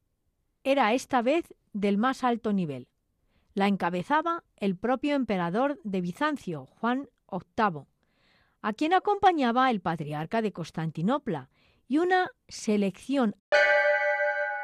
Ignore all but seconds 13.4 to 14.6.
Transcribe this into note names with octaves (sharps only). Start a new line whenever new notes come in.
D5 G#5 F#6 G6 B6 C#7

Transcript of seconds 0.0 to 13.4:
era esta vez del más alto nivel. La encabezaba el propio emperador de Bizancio, Juan VIII, a quien acompañaba el patriarca de Constantinopla y una selección